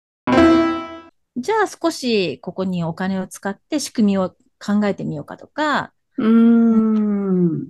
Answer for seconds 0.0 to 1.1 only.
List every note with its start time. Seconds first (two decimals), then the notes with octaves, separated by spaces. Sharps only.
0.27 B2
0.32 C4
0.37 E4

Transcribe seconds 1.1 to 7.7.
じゃあ少しここにお金を使って仕組みを考えてみようかとか、うん。